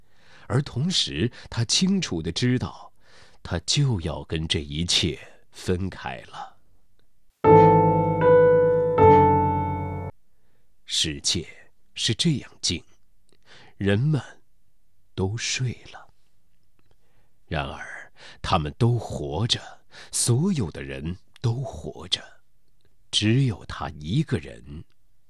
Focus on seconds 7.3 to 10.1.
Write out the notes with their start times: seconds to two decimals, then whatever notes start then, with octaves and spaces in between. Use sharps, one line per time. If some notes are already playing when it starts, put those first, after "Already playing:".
7.44 G#1 G#2 E3 A4
8.21 B4
8.98 F#1 F#2 D3 A4